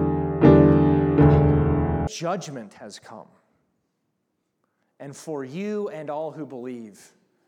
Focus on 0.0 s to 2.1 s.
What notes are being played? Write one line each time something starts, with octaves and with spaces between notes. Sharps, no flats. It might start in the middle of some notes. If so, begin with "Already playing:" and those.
Already playing: E2 D3 G3 D4
E2 D3 G3 D4
E1 D2 D3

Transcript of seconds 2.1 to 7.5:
judgment has come. And for you and all who believe,